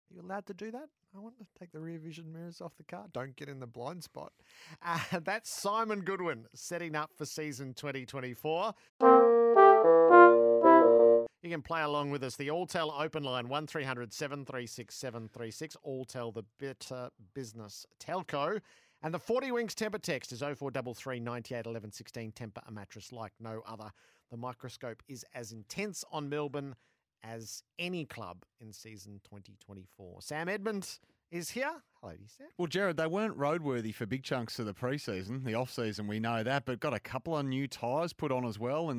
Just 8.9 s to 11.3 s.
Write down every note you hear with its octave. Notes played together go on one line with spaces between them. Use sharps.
A#3 C4
A3 G4
E3
A#2 F4
C3 E4
A#2
A#2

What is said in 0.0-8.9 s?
Are you allowed to do that? I want to take the rear vision mirrors off the car. Don't get in the blind spot. Uh, that's Simon Goodwin setting up for season 2024.